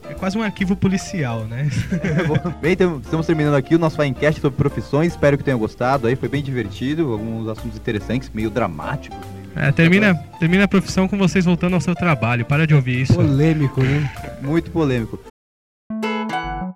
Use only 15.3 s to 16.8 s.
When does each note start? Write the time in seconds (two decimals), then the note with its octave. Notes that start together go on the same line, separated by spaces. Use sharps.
15.90 A3
16.03 G#4 A4 B4
16.29 E3 F#5
16.43 G1
16.61 F#3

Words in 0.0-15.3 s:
É quase um arquivo policial, né? Bem, então, estamos terminando aqui o nosso Finecast sobre profissões. Espero que tenham gostado. Aí foi bem divertido, alguns assuntos interessantes, meio dramáticos. É, termina, termina a profissão com vocês voltando ao seu trabalho. Para de ouvir isso. Polêmico, né? Muito polêmico.